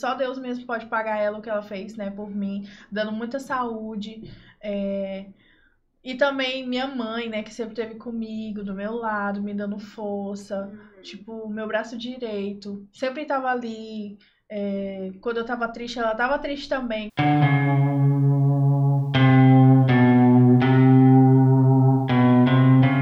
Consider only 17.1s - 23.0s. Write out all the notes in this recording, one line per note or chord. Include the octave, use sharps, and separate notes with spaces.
D3
C#3
C3
B2
C3
B2
C3
C#3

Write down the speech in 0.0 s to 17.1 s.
Só Deus mesmo pode pagar ela o que ela fez, né, por mim, dando muita saúde. é, E também minha mãe, né, que sempre esteve comigo, do meu lado, me dando força. Tipo, meu braço direito. Sempre tava ali. É, Quando eu tava triste, ela tava triste também.